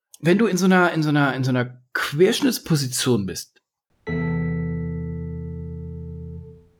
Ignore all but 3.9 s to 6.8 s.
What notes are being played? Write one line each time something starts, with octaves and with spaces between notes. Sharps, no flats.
E2 C3 A4 B6